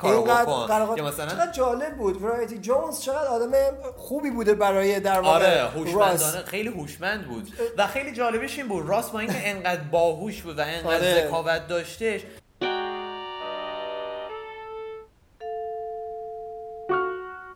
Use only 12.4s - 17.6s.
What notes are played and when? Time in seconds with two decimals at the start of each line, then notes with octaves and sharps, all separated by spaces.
12.61 G#3 F#4 D5 G5 A#5
13.41 G2 D#5
14.29 A4
15.40 A4 F5
16.89 F#4 C#6 F6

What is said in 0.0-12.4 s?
کارو بکن یا مثلا چقدر جالب بود ورایتی جونز چقدر آدم خوبی بوده برای در واقع آره. هوشمندانه خیلی هوشمند بود و خیلی جالبش این بود راست با اینکه انقدر باهوش بود و انقدر آره. ذکاوت داشتش